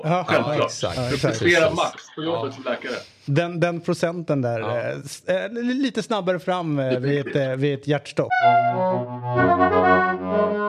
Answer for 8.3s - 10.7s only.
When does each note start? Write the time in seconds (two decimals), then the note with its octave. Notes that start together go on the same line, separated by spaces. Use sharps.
8.31 F#5
8.40 B2 F5
8.55 B2
8.71 F#3
8.88 B2
9.04 B2
9.19 B2
9.35 F#2 F#4
9.47 F4
9.51 F#2
9.59 F#4
9.67 F#2 G#4
9.82 F#2 F#4
9.99 F#2
10.14 F#2
10.30 G#3
10.46 G#3